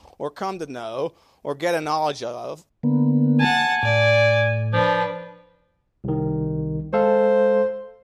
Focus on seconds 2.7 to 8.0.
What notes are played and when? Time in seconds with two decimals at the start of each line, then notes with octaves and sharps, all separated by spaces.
2.83 D3 A#3 B3
3.40 F#5 G#5 A5
3.83 A2 D5
4.73 F3 D4 B4
6.04 C2 D#3
6.93 G#3 A4 C5 F5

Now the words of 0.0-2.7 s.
or come to know, or get a knowledge of.